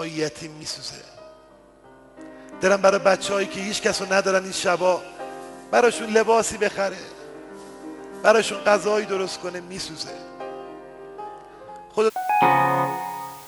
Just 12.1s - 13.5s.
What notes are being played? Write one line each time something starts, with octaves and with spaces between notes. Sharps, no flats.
F#5
G#5
C#3 F3 B3 F#4 A#5